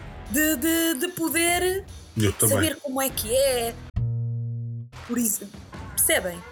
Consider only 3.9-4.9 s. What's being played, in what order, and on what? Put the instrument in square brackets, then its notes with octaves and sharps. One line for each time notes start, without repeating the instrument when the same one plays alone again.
[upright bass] A#2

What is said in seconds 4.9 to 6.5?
Por exemplo, Percebem?